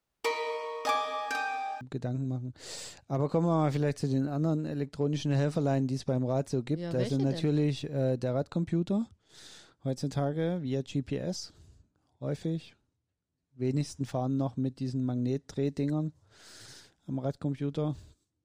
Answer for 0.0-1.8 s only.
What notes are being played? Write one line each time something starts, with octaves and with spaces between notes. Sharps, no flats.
A#4 D#5 B5 C#6
D#5 G#5 D6
G5 D#6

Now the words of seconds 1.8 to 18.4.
Gedanken machen. Aber kommen wir mal vielleicht zu den anderen elektronischen Helferleinen, die es beim Rad so gibt. Ja, also natürlich äh, der Radcomputer heutzutage via GPS häufig. Wenigsten fahren noch mit diesen Magnetdrehdingern am Radcomputer,